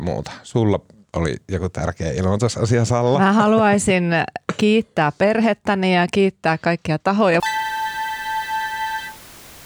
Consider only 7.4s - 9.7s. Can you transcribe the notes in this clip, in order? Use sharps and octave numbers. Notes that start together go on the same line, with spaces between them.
A5 G6 B6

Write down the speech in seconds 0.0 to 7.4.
muuta? Sulla oli joku tärkeä ilmoitusasia Salla. Mä haluaisin kiittää perhettäni ja kiittää kaikkia tahoja,